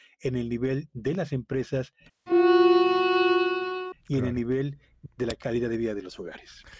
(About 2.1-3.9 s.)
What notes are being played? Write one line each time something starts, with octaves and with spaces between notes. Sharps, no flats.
F4 F#4